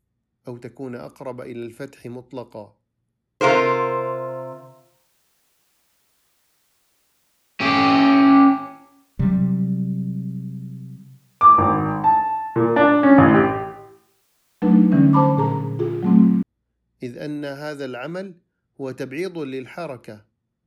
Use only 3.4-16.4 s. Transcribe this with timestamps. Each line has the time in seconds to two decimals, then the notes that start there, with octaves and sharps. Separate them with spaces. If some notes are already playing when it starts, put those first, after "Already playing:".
3.41 C3 F4 A#4 C5
7.61 C#4 G4
9.19 C3 F#3 G3
11.41 D6
11.58 G#1
12.04 A5
12.56 A#2
12.76 D4
13.03 C#4
13.18 A1
13.34 G4
14.62 F#3 A3 D4 D#4 B4
14.92 D3 E3 G3 C#4
15.13 C5 A5 B5 D6
15.37 A#2 G#4 A#5
15.79 F4 G#4
16.03 F#3 A3 C4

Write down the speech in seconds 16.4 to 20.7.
إذ أن هذا العمل هو تبعيض للحركة